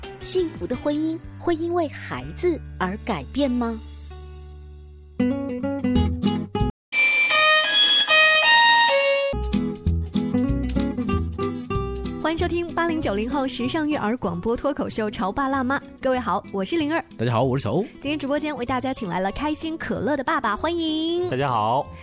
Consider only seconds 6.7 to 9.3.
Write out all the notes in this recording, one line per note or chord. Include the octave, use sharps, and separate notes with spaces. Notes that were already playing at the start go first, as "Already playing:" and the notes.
D7
D#5
G#6
D#5
A#5
C#5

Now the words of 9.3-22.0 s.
欢迎收听八零九零后时尚育儿广播脱口秀《潮爸辣妈》，各位好，我是灵儿。大家好，我是小欧。今天直播间为大家请来了开心可乐的爸爸，欢迎大家好。